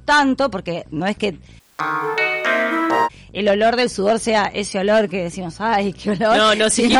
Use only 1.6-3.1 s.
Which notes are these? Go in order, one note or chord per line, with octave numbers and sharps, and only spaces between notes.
D3 D#3
A4
F#4 D#5
A#3 C4 D#4 E5
E4
C2 A#2 A#5